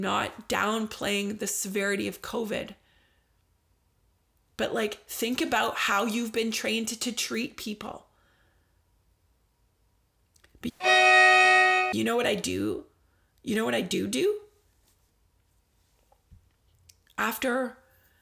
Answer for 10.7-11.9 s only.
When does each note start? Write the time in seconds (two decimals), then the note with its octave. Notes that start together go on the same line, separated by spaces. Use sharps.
10.83 F#4 D#5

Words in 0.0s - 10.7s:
not downplaying the severity of COVID. But like, think about how you've been trained to, to treat people. But